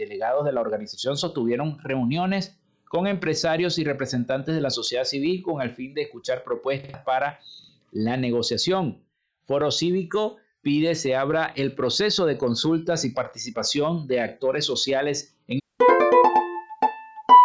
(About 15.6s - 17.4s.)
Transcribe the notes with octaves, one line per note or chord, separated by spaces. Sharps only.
B4
F4 A4 C5
D5
B4
A5
A5
A5
B5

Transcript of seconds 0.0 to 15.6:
Delegados de la organización sostuvieron reuniones con empresarios y representantes de la sociedad civil con el fin de escuchar propuestas para la negociación. Foro Cívico pide se abra el proceso de consultas y participación de actores sociales en